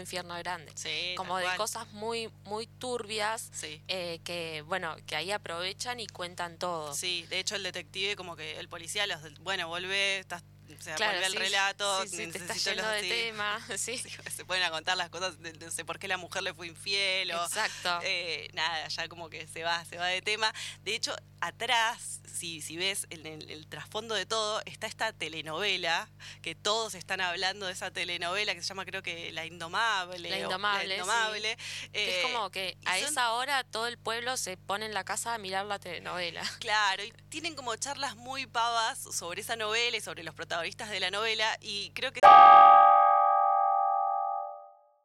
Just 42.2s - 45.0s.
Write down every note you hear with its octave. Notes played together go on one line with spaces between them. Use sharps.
D5 F5 G5 G#5 D6 D#6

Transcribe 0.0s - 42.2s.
infierno grande. Como de cosas muy, muy turbias eh, que, bueno, que ahí aprovechan y cuentan todo. Sí, de hecho el detective como que el policía los, bueno, vuelve, estás o sea, vuelve al relato, sí, te está lleno de tema, se pueden a contar las cosas, de, no sé por qué la mujer le fue infiel o Exacto. Eh, nada, ya como que se va, se va de tema. De hecho, atrás, si, si ves en el, trasfondo de todo, está esta telenovela, que todos están hablando de esa telenovela que se llama creo que La Indomable. La Indomable. es como que a esa hora todo el pueblo se pone en la casa a mirar la telenovela. Claro, y tienen como charlas muy pavas sobre esa novela y sobre los protagonistas de la novela, y creo que